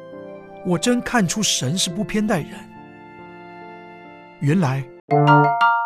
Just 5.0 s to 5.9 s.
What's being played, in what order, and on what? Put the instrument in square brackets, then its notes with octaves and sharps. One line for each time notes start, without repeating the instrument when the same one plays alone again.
[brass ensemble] D3 [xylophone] F5
[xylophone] A#5 D6 F6
F5
A#5 D6 F6